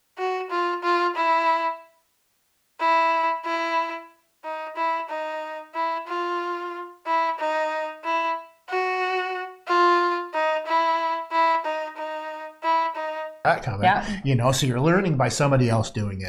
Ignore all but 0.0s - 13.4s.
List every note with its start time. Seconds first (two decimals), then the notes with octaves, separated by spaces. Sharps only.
0.18 F#4
0.51 F4
0.83 F4
1.16 E4
2.80 E4
3.45 E4
4.44 D#4
4.77 E4
5.09 D#4
5.74 E4
6.08 F4
7.06 E4
7.39 D#4
8.04 E4
8.69 F#4
9.68 F4
10.34 D#4
10.66 E4
11.32 E4
11.65 D#4
11.97 D#4
12.63 E4
12.96 D#4